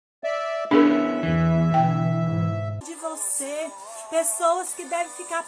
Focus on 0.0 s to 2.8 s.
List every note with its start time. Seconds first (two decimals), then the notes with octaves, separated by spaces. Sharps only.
0.24 D5 E5
0.71 B3 C#4 D4 E4 G#4 A#4 E5
1.23 E2 E3
1.74 B2 D3 G5
2.23 G#2